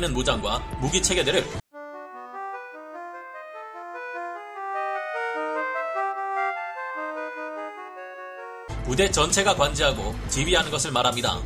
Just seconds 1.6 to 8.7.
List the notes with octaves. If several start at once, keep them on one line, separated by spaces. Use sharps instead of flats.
D4
F#4
B3
G4
B4
D#4
F4
C5
D#5
A4
F4
B4
F4
G#4
G4
D#5
F#5
A#4
D#4
C5
E5
G4
G4
F5
A5
C5
D#4
B4
D#4
G#4
F#4
C#5
F#4
A#4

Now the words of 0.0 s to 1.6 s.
있는 무장과 무기 체계들을